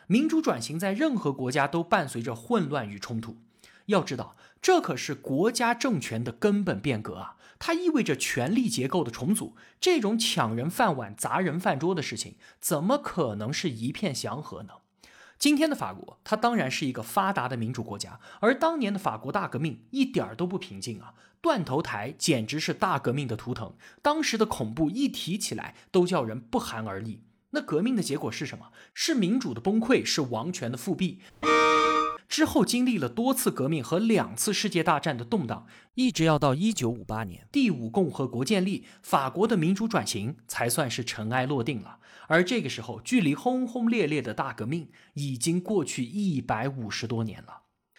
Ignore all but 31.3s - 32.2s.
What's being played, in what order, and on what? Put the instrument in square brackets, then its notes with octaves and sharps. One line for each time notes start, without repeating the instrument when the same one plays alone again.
[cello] D#4 A#4 [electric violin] D6 D#6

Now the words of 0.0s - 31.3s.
民主转型在任何国家都伴随着混乱与冲突。要知道，这可是国家政权的根本变革啊！它意味着权力结构的重组。这种抢人饭碗、砸人饭桌的事情，怎么可能是一片祥和呢？今天的法国，它当然是一个发达的民主国家，而当年的法国大革命一点儿都不平静啊！断头台简直是大革命的图腾，当时的恐怖一提起来都叫人不寒而栗。那革命的结果是什么？是民主的崩溃，是王权的复辟。